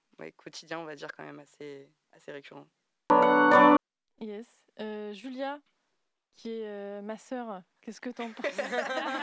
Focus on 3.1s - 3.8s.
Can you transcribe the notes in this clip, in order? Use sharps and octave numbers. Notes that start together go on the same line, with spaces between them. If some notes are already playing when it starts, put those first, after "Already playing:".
Already playing: D3 F#3 B3 D4
F#5
F#3 B3 D4 D5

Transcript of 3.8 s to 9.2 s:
Yes. Julia, qui est euh, ma sœur, qu'est-ce que t'en penses?